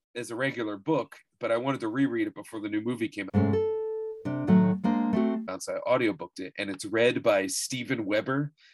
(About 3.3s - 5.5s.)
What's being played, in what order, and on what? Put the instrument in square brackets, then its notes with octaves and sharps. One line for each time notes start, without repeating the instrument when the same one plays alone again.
[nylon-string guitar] G#2 C3 G#3 A3 C#4
A4
C3 D4
A2 D#3 F#3 A3 F#4
G#3 A#3 D4 C5
A3 C4 F#4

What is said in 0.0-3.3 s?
as a regular book, but I wanted to reread it before the new movie came